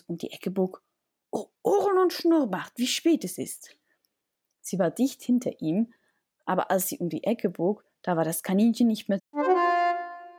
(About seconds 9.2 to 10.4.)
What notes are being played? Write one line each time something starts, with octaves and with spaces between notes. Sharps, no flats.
D4
C5
F#4
F4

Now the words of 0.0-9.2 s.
um die Ecke bog, Oh, Ohren und Schnurrbart, wie spät es ist. Sie war dicht hinter ihm, aber als sie um die Ecke bog, da war das Kaninchen nicht mehr